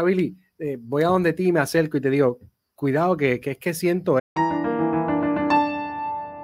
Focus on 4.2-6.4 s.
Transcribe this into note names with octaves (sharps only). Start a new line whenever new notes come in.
E3 A#5
D4
A#3
E3
E3
D4
D4
D4
D4 A5